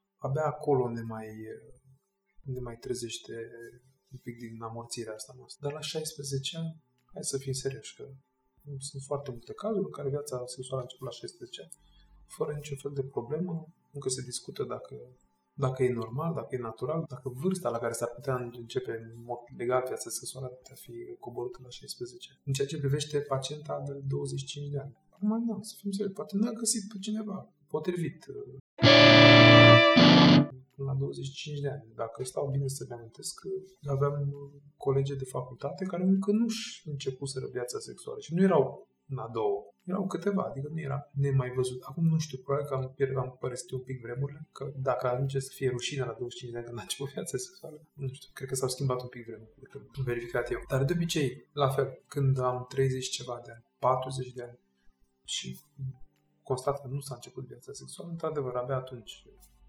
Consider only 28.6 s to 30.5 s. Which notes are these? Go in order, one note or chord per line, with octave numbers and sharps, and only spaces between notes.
A#2 D4 E4 C#5 D5
D3 F3 B3